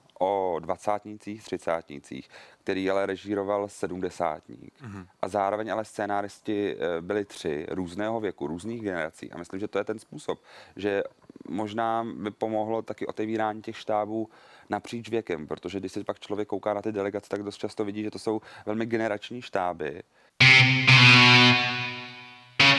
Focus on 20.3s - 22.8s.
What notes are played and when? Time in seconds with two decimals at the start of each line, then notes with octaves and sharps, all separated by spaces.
20.41 C3
20.89 C3
20.98 B2
22.60 C#3